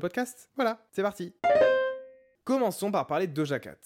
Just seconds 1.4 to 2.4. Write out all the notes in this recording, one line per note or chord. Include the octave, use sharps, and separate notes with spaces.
F5
D5
D#5
C5